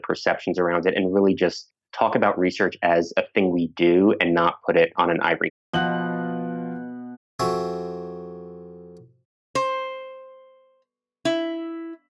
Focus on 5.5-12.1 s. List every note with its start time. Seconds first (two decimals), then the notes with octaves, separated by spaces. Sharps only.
5.73 B2 F3 F4 F#5 F#7
7.39 F2 C4 F#4 E5 G#5 C#6
9.55 C5
11.25 E4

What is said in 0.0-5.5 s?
perceptions around it and really just talk about research as a thing we do and not put it on an ivory